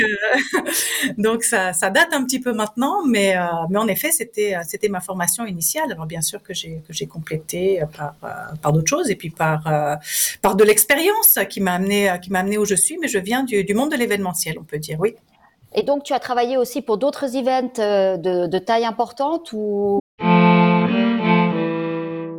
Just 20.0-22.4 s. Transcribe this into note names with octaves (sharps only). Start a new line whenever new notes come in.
F3 A3
G3 A#3
F3 A3
E3 G3